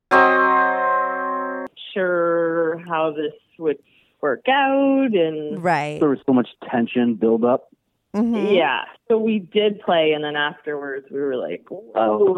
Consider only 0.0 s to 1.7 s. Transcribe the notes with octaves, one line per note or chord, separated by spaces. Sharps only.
F#3 C4 D#5